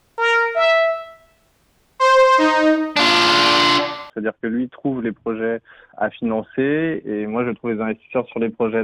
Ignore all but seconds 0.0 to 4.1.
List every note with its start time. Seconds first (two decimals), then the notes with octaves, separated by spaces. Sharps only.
0.18 A#4
0.56 E5
2.00 C5
2.38 D#4
2.97 D4 F4